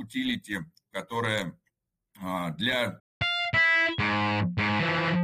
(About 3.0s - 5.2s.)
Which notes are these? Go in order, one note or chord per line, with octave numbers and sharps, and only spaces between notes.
F5
E4
G#2
G#2
E3 F3